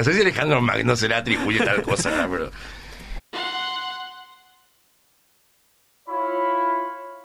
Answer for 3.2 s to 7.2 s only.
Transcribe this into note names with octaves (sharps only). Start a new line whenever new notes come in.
F#5 C6
E4 F4 C#5 B5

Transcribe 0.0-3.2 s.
sé si Alejandro Magno se le atribuye tal cosa, pero...